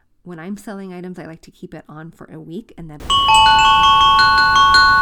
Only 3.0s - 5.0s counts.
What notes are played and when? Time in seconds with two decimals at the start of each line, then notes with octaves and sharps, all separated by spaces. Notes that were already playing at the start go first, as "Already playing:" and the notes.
3.10 C#6 F#7
3.28 A5
3.34 F#7
3.46 F#6
3.59 E7
3.65 C#6
3.83 C#6
4.01 C#6
4.19 F#6
4.38 F#6
4.56 C#6
4.74 F#6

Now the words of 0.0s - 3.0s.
When I'm selling items, I like to keep it on for a week and that